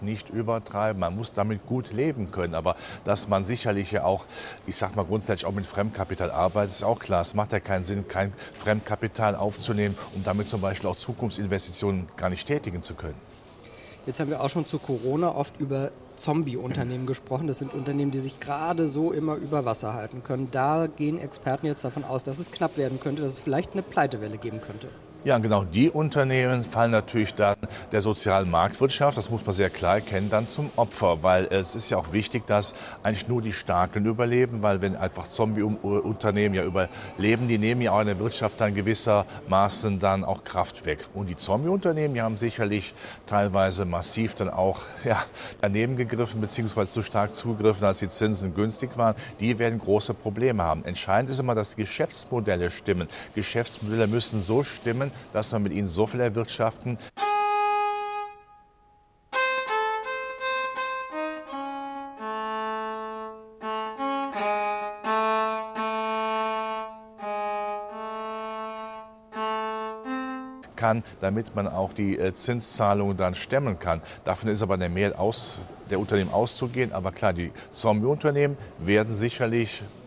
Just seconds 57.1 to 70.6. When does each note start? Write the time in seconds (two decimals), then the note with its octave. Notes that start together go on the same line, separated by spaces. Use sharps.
57.18 G#4
59.33 C5
59.69 A4
60.05 C5
60.40 C5
60.76 C5
61.12 D#4
61.48 C#4
62.19 A3
63.62 A3
63.98 C#4
64.34 G#3
65.04 A3
65.76 A3
67.20 G#3
67.91 A3
69.33 A3
70.05 C4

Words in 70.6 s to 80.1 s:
kann, damit man auch die äh, Zinszahlungen dann stemmen kann. Davon ist aber der Mehr aus, der Unternehmen auszugehen. Aber klar, die Zombie-Unternehmen werden sicherlich